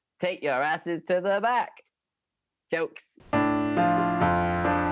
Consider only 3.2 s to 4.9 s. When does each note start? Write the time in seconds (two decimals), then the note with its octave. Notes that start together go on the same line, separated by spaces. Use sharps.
3.33 A2 D4
3.77 F3 F4
3.98 F4
4.20 F2 F4
4.64 F3 D4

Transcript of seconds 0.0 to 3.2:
Take your asses to the back." Jokes.